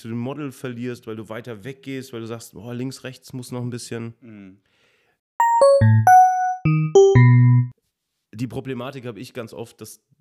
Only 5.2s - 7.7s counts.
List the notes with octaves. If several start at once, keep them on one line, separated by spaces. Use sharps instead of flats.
A#5
C#5
A2
F#5
D#3
G4
B2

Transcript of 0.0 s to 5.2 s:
zu dem Model verlierst, weil du weiter weggehst, weil du sagst, boah, links, rechts muss noch ein bisschen. Hm.